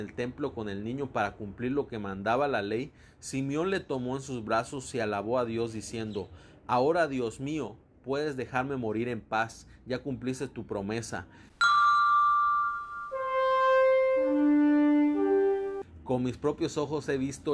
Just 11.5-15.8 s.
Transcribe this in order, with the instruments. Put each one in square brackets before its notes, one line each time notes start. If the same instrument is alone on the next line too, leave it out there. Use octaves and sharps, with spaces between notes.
[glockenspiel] D6 F6
[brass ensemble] C5
D4
G4